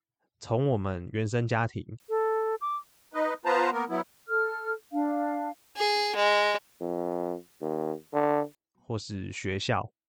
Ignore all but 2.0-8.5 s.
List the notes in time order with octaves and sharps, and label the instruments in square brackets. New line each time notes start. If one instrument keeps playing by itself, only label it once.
[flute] A4
D6
[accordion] D#4 B4 D#5
B3 F4 B4 C5 A5 A#5
A#3 B3 A#4
F#3 B3 E4
[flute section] A4 F6
D4 F5
[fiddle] G#4
G#3
[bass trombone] F2
D#2
D3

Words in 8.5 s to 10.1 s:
或是学校，